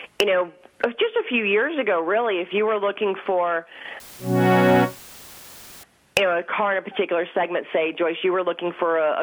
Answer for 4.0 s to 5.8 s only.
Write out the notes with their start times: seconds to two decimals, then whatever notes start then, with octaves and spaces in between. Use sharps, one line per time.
4.21 B2 F#3 C#4 F#4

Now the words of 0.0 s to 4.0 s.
You know, just a few years ago, really, if you were looking for